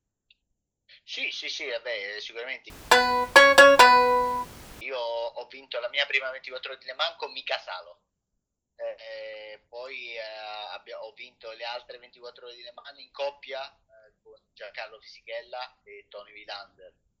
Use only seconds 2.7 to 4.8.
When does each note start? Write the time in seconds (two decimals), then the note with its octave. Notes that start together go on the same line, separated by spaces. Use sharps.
2.91 B3 B4
3.36 C#4 C#5
3.58 C#4 C#5
3.79 B3 B4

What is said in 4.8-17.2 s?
Io ho vinto la mia prima 24 ore di Le Mans con Mica Salo poi eh, ho vinto le altre 24 ore di Le Mans in coppia eh, con Giancarlo Fisichella e Tony Villander.